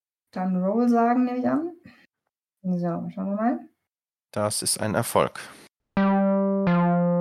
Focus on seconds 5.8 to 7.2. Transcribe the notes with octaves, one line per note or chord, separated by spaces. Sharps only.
G3
F3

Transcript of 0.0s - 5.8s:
Dann Roll sagen, nehme ich an. So, schauen wir mal. Das ist ein Erfolg.